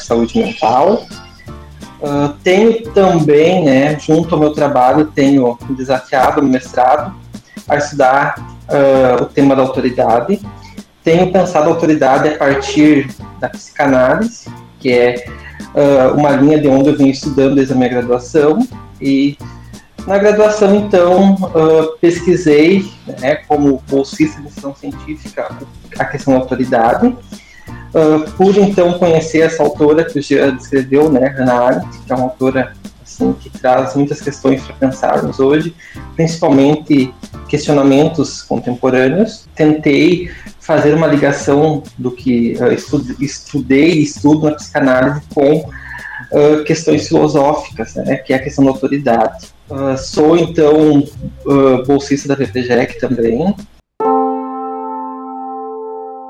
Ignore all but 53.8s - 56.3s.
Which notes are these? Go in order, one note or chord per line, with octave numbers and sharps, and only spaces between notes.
C4 A4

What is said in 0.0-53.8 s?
saúde mental. Uh, tenho também, né, junto ao meu trabalho, tenho desafiado no mestrado a estudar uh, o tema da autoridade. Tenho pensado a autoridade a partir da psicanálise, que é uh, uma linha de onde eu venho estudando desde a minha graduação e na graduação, então, uh, pesquisei, né, como bolsista de iniciação científica, a questão da autoridade. Uh, pude, então, conhecer essa autora que o Jean descreveu, né, Hannah Arendt, que é uma autora assim, que traz muitas questões para pensarmos hoje, principalmente questionamentos contemporâneos. Tentei fazer uma ligação do que uh, estudei e estudo na psicanálise com uh, questões filosóficas, né, que é a questão da autoridade. Uh, sou, então, bolsista da PPGEC também.